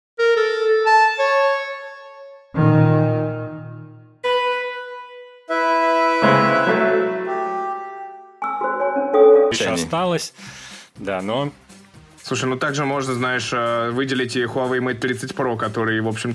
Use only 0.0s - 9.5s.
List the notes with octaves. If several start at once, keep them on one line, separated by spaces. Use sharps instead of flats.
A#4
A4
A5
C#5
A#2 D#3
B4
E4 B4 E5
C#3 G#3 C4
F#3 A3
G4
G#5 E6
F#4 C5
C#5 G#5
C#4 D4
D4 A4 C#5 F5 G5 D#6
D5 F5 D#6